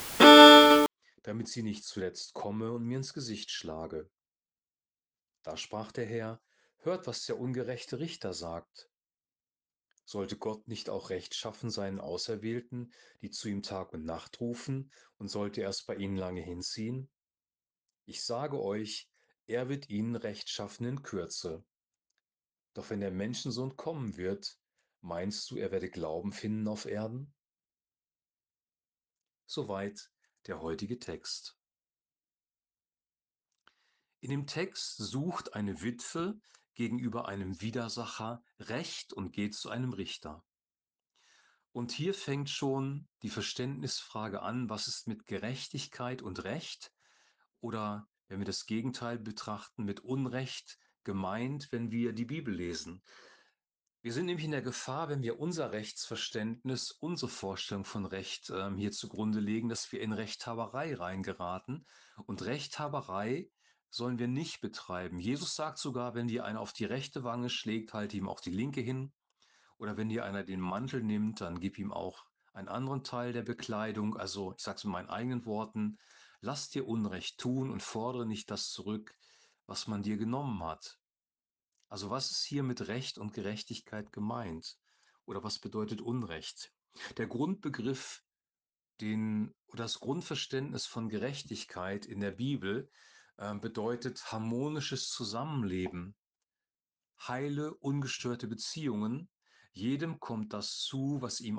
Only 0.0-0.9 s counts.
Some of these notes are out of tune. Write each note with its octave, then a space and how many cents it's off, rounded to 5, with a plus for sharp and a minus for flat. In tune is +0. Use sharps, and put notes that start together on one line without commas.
D4 +15 A4 +0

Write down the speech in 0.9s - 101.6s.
damit sie nicht zuletzt komme und mir ins Gesicht schlage. Da sprach der Herr, hört, was der ungerechte Richter sagt. Sollte Gott nicht auch Recht schaffen seinen Auserwählten, die zu ihm Tag und Nacht rufen, und sollte er es bei ihnen lange hinziehen? Ich sage euch, er wird ihnen Recht schaffen in Kürze. Doch wenn der Menschensohn kommen wird, meinst du, er werde Glauben finden auf Erden? Soweit der heutige Text. In dem Text sucht eine Witwe gegenüber einem Widersacher Recht und geht zu einem Richter. Und hier fängt schon die Verständnisfrage an, was ist mit Gerechtigkeit und Recht oder wenn wir das Gegenteil betrachten, mit Unrecht gemeint, wenn wir die Bibel lesen. Wir sind nämlich in der Gefahr, wenn wir unser Rechtsverständnis, unsere Vorstellung von Recht ähm, hier zugrunde legen, dass wir in Rechthaberei reingeraten. Und Rechthaberei sollen wir nicht betreiben. Jesus sagt sogar, wenn dir einer auf die rechte Wange schlägt, halte ihm auch die linke hin. Oder wenn dir einer den Mantel nimmt, dann gib ihm auch einen anderen Teil der Bekleidung. Also ich sage es mit meinen eigenen Worten, lass dir Unrecht tun und fordere nicht das zurück, was man dir genommen hat. Also was ist hier mit Recht und Gerechtigkeit gemeint? Oder was bedeutet Unrecht? Der Grundbegriff, den, oder das Grundverständnis von Gerechtigkeit in der Bibel ähm, bedeutet harmonisches Zusammenleben, heile, ungestörte Beziehungen. Jedem kommt das zu, was ihm